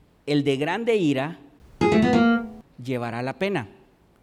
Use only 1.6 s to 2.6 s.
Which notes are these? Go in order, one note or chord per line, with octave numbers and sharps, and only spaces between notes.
G#4
A3
B3
A#3